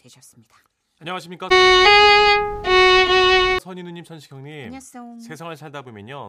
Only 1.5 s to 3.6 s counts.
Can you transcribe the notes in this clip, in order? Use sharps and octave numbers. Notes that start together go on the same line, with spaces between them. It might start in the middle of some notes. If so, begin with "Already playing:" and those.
Already playing: F#4
G#4
F#4
F#4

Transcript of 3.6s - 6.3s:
선인우님 천식형님. 안녕하세요. 세상을 살다 보면요